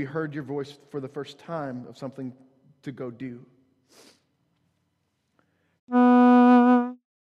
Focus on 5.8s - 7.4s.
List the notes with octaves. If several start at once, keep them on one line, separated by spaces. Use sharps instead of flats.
B3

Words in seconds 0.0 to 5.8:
heard your voice for the first time of something to go do.